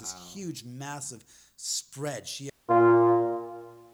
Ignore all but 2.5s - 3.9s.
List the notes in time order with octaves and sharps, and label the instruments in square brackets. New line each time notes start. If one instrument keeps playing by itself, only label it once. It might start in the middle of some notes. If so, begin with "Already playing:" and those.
[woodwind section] A#2 [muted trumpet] F4